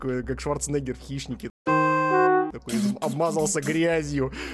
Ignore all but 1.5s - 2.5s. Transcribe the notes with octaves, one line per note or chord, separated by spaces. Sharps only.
D#3 C5
F#4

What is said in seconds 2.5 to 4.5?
такой, обмазался грязью,